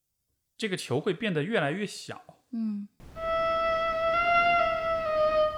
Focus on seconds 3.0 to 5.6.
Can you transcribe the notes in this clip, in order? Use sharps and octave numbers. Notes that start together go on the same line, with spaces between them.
E5
F5
E5
D#5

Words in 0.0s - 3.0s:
这个球会变得越来越小，嗯。